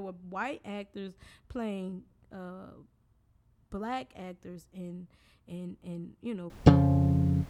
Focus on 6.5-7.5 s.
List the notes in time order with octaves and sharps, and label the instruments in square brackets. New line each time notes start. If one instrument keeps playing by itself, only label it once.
[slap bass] F2 C#3 F3